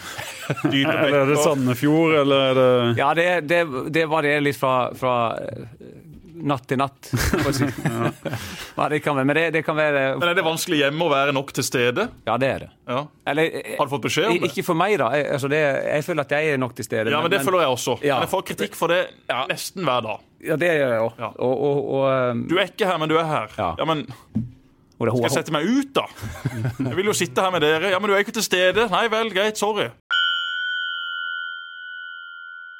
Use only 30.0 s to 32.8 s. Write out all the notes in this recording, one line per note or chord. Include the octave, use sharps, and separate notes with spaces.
F6 F#6 F#7 G7